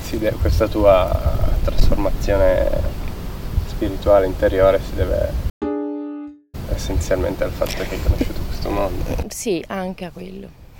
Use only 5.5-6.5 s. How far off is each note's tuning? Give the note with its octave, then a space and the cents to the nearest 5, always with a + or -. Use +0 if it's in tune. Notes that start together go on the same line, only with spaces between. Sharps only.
D4 +0 G#4 +0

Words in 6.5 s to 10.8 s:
essenzialmente al fatto che hai conosciuto questo mondo. Sì, anche a quello,